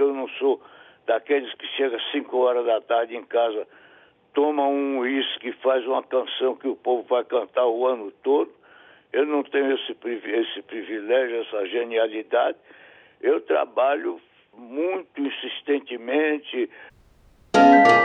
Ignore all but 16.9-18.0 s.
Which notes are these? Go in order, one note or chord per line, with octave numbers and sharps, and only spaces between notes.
G#3 B3 C#4 F5 A5 F6
G6 B6
F4 G#4 A#4 C#5 D6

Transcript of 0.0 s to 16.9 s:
Eu não sou daqueles que chega às 5 horas da tarde em casa, toma um uísque e faz uma canção que o povo vai cantar o ano todo. Eu não tenho esse, esse privilégio, essa genialidade. Eu trabalho muito insistentemente,